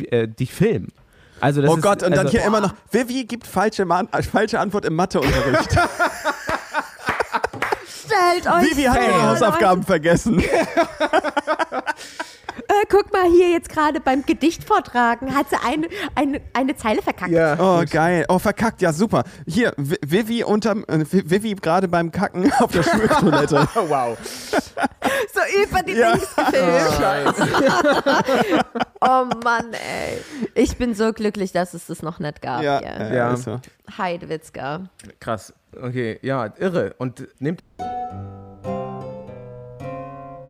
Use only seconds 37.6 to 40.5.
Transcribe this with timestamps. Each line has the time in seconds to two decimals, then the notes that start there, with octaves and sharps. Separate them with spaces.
37.79 B3 A4 F#5
38.10 G2
38.64 C3 G3 F5
39.01 A4
39.27 B2
39.80 C#3 C4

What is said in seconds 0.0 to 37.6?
äh, dich filmen. Also das Oh ist, Gott, und dann also, hier immer noch, Vivi gibt falsche, Man äh, falsche Antwort im Matheunterricht. Stellt euch Vivi hat ihre Hausaufgaben vergessen. Guck mal hier jetzt gerade beim Gedicht vortragen, hat sie eine, eine, eine Zeile verkackt. Ja. Oh, geil. Oh, verkackt, ja, super. Hier, Vi- Vivi unterm, äh, Vi- Vivi gerade beim Kacken auf der Schultoilette. wow. So über die Ja. Dings gefilmt. Oh Mann, ey. Ich bin so glücklich, dass es das noch nicht gab. ja, Ja. Ja. ist so. Heidewitzka. Krass. Okay, ja, irre. Und nehmt